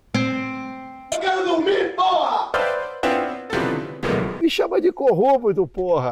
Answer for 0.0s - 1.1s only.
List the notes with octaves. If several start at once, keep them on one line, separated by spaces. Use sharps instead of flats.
C4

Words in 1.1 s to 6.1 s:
Eu quero dormir, porra! Me chama de corrupto, porra!